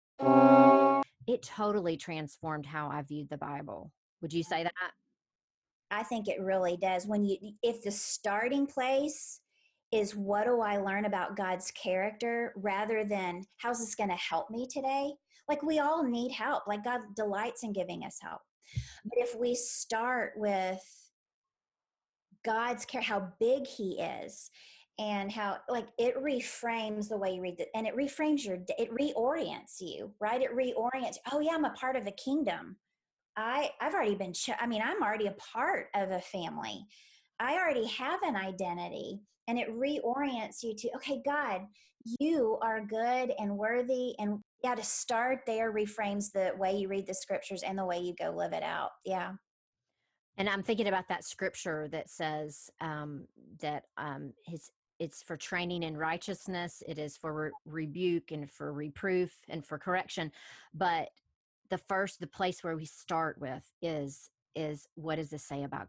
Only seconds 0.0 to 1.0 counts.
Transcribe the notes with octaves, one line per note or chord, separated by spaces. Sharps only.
C3 C#4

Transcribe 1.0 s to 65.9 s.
It totally transformed how I viewed the Bible. Would you say that? I think it really does. When you, if the starting place is what do I learn about God's character rather than how's this going to help me today? Like we all need help. Like God delights in giving us help. But if we start with God's care, how big He is, and how like it reframes the way you read it, and it reframes your, it reorients you, right? It reorients. Oh yeah, I'm a part of a kingdom. I I've already been. Cho- I mean, I'm already a part of a family. I already have an identity and it reorients you to, okay, God, you are good and worthy. And yeah, to start there reframes the way you read the scriptures and the way you go live it out. Yeah. And I'm thinking about that scripture that says um, that um, his it's for training in righteousness it is for re- rebuke and for reproof and for correction but the first the place where we start with is is what does this say about